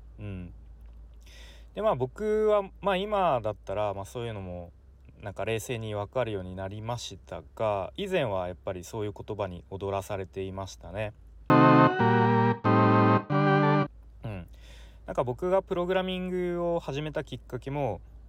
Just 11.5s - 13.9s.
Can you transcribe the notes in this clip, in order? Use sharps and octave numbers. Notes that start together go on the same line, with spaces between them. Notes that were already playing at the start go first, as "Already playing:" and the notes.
Already playing: C3 D#3 A3 C4 D#4 F#4
A#2 G3 A#3
A2 G3 C4 D#4
D3 G3 D4
G4
A4